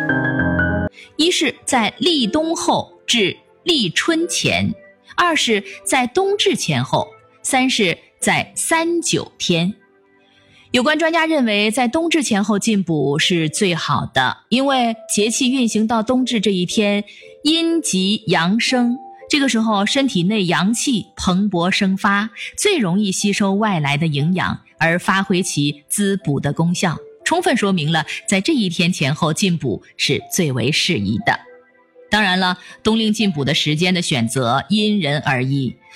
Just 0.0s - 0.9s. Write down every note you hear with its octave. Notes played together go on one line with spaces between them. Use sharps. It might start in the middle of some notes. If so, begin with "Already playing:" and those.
Already playing: D#3 C#4 G#6
C3 G6
G#6
F2 G6
F#6
G#3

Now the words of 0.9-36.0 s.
一是在立冬后至立春前；二是在冬至前后。三是在三九天，有关专家认为，在冬至前后进补是最好的，因为节气运行到冬至这一天，阴极阳生，这个时候身体内阳气蓬勃生发，最容易吸收外来的营养，而发挥其滋补的功效，充分说明了在这一天前后进补是最为适宜的。当然了，冬令进补的时间的选择因人而异，